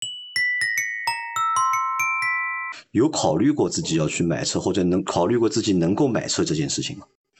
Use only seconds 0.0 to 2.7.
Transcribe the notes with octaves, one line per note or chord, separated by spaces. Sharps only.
F#7
B6
A#6
C#7
A#5
E6
C6
C#7
D7
B6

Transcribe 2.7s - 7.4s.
有考虑过自己要去买车，或者能考虑过自己能够买车这件事情吗？